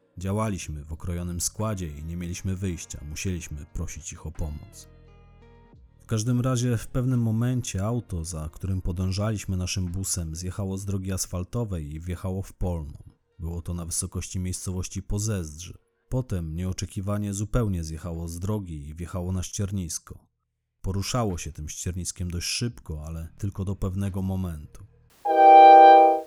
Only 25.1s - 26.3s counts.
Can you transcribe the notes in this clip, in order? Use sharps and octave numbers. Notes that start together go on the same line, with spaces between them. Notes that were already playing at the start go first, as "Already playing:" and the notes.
E4 G4 A#4 B4 D#5 G5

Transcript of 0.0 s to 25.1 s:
Działaliśmy w okrojonym składzie i nie mieliśmy wyjścia, musieliśmy prosić ich o pomoc. W każdym razie w pewnym momencie auto, za którym podążaliśmy naszym busem, zjechało z drogi asfaltowej i wjechało w polną. Było to na wysokości miejscowości Pozezdrzy. Potem nieoczekiwanie zupełnie zjechało z drogi i wjechało na ściernisko. Poruszało się tym ścierniskiem dość szybko, ale tylko do pewnego momentu.